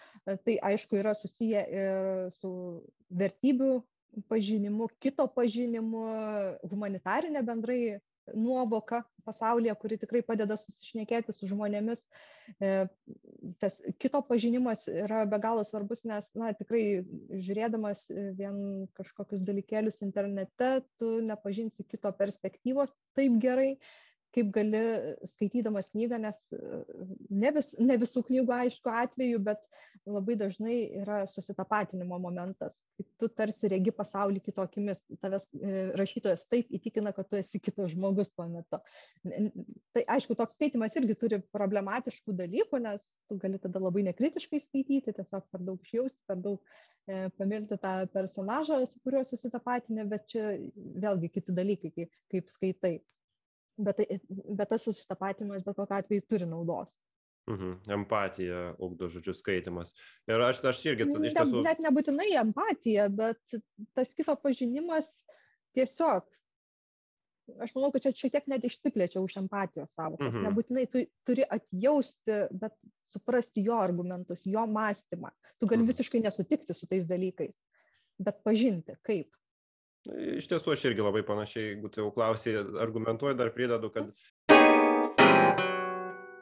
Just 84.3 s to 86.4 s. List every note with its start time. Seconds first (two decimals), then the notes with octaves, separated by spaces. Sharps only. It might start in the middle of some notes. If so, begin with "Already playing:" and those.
84.49 A#3 B3 D#4 G4 G#4 C#5
85.18 A#2 E3 G3 G#3 C4 C#4
85.58 F#3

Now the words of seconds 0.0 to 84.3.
tai aišku yra susiję ir su vertybių pažinimu, kito pažinimu, humanitarinė bendrai nuovoka pasaulyje, kuri tikrai padeda susišnekėti su žmonėmis. E, tas kito pažinimas yra be galo svarbus, nes, na, tikrai žiūrėdamas vien kažkokius dalykėlius internete, tu nepažinsi kito perspektyvos taip gerai, kaip gali skaitydamas knygą, nes e, ne, vis, ne visų knygų aišku atveju, bet labai dažnai yra susitapatinimo momentas, tu tarsi regi pasaulį kitokimis, tavęs e, rašytojas taip įtikina, kad tu esi kitas žmogus tuo metu. Tai aišku, toks skaitimas irgi turi problematiškų dalykų, nes tu gali tada labai nekritiškai skaityti, tiesiog per daug išjausti, per daug e, pamilti tą personažą, su kuriuo susitapatinė, bet čia vėlgi kiti dalykai, kaip, kaip skaitai bet, tai, bet tas susitapatimas bet kokiu atveju turi naudos. Mhm. Empatija ugdo žodžių skaitimas. Ir aš, aš irgi tada iš tiesų. Net nebūtinai empatija, bet tas kito pažinimas tiesiog. Aš manau, kad čia šiek tiek net išsiplečia už empatijos savokos. Mhm. Nebūtinai tu turi atjausti, bet suprasti jo argumentus, jo mąstymą. Tu gali mhm. visiškai nesutikti su tais dalykais, bet pažinti, kaip. Iš tiesų, aš irgi labai panašiai, jeigu tu jau klausai, argumentuoju, dar pridedu, kad